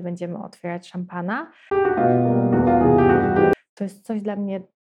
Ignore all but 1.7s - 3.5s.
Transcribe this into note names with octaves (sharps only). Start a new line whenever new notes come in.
G4
F#4
B2 F4
G3 A#3
E2 F#4
F4
C3 E3 G#4
G4
G2 F#4
E3 G#3 C4 G4